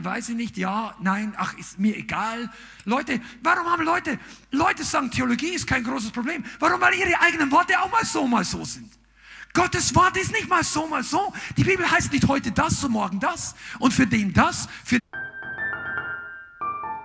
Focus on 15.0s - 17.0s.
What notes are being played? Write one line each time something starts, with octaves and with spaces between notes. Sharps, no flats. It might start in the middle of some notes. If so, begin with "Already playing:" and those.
G6
G6
A6
F6
G6
F6
D6
A5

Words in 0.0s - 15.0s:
weiß ich nicht, Ja, Nein, ach, ist mir egal. Leute, warum haben Leute, Leute sagen, Theologie ist kein großes Problem. Warum? Weil ihre eigenen Worte auch mal so, mal so sind. Gottes Wort ist nicht mal so, mal so. Die Bibel heißt nicht heute das und morgen das. Und für den das, für